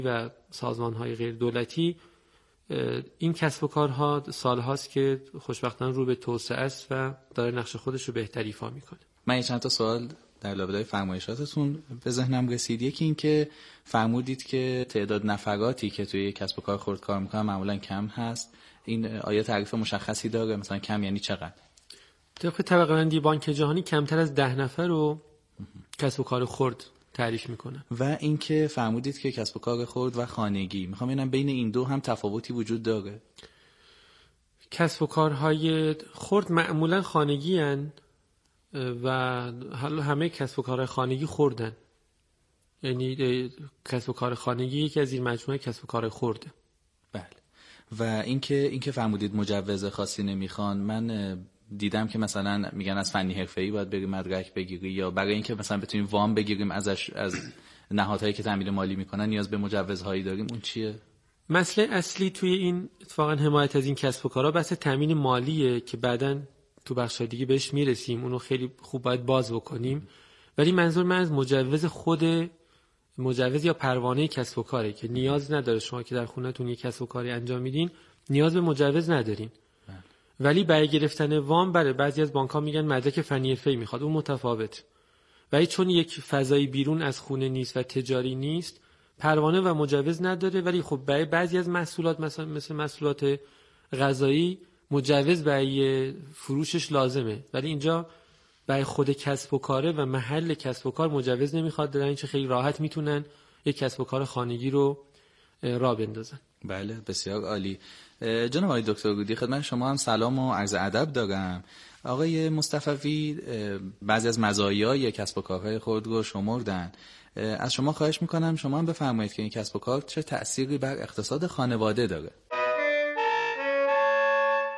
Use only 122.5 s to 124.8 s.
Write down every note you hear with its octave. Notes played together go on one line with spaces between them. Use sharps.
B4 D#5
D4
A#4 A5
C#4
C#5 A5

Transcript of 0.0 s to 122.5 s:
و سازمان های غیر دولتی این کسب و کارها سالهاست که خوشبختانه رو به توسعه است و داره نقش خودش رو بهتر ایفا می‌کنه. من یه چند تا سوال در لابلای فرمایشاتتون به ذهنم رسید. یکی این که فرمودید که تعداد نفراتی که توی کسب و کار خورد کار می‌کنن معمولا کم هست. این آیا تعریف مشخصی داره؟ مثلا کم یعنی چقدر؟ طبق طبقه بندی بانک جهانی کمتر از ده نفر رو کسب و کار خرد تعریف می‌کنه. و اینکه فرمودید که کسب و کار خرد و خانگی. می‌خوام ببینم بین این دو هم تفاوتی وجود داره. کسب و کارهای خرد معمولا خانگی هن و حالا همه کسب و کارهای خانگی خوردن. یعنی کسب و کار خانگی یکی از این مجموعه کسب و کار خورده بله. و اینکه اینکه فرمودید مجوز خاصی نمی‌خوان من دیدم که مثلا میگن از فنی حرفه‌ای باید بری مدرک بگیری یا برای اینکه مثلا بتونیم وام بگیریم ازش از نهادهایی که تامین مالی می‌کنن نیاز به مجوزهایی داریم. اون چیه؟ مسئله اصلی توی این اتفاقا حمایت از این کسب و کارا بحث تامین مالیه که بعدا تو بخش دیگه بهش می‌رسیم. اونو خیلی خوب باید باز بکنیم. ولی منظور من از مجوز خود مجوز یا پروانه کسب و کاره که نیاز نداره شما که در خونهتون یک کسب و کاری انجام میدین نیاز به مجوز ندارین. ولی برای گرفتن وام بله بعضی از بانک ها میگن مدرک فنی فی می‌خواد اون متفاوت. ولی چون یک فضای بیرون از خونه نیست و تجاری نیست پروانه و مجوز نداره ولی خب برای بعضی از محصولات مثلا مثل محصولات غذایی مجوز برای فروشش لازمه. ولی اینجا برای خود کسب و کاره و محل کسب و کار مجوز نمی‌خواد در اینچه خیلی راحت می‌تونن یک کسب و کار خانگی رو را بندازن. بله بسیار عالی. جناب آقای دکتر گودی خدمت شما هم سلام و عرض ادب دارم. آقای مصطفی بعضی از مزایای کسب و کارهای خود رو شمردن. از شما خواهش می‌کنم شما هم بفرمایید که این کسب و کار چه تأثیری بر اقتصاد خانواده داره.